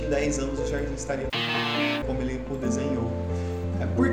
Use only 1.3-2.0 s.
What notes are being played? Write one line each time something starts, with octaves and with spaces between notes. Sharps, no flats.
A#2 D#3
D#3
A#2
D3
D4
C3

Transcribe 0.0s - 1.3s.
em 10 anos o jardim estaria